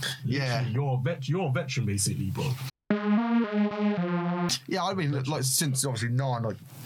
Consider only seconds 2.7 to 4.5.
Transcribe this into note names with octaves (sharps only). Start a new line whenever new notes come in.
G#3
A#3
G#3
G#3
F3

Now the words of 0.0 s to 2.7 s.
Yeah. you're a vet. You're a veteran, basically, bro.